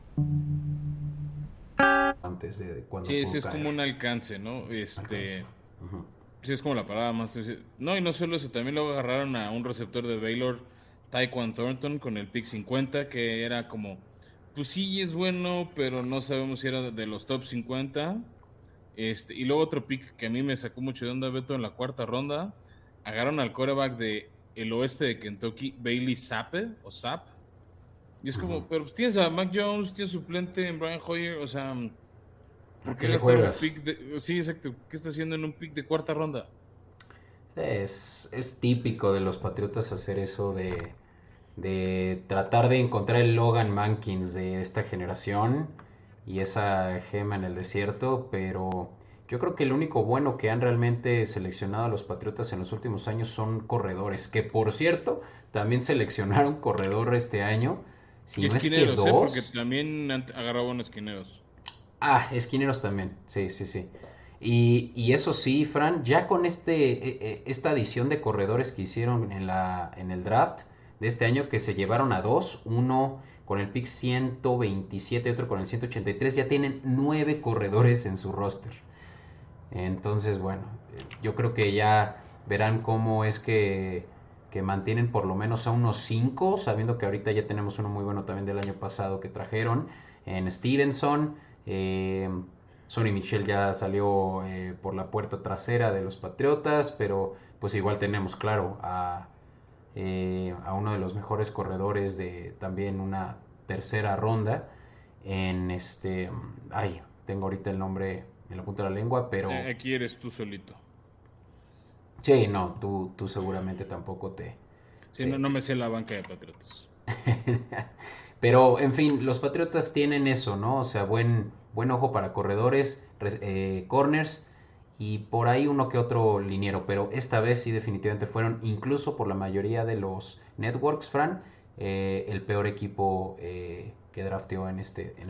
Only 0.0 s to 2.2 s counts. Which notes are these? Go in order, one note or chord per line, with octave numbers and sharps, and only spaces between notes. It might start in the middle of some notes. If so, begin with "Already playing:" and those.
F2 D3
C#4 G4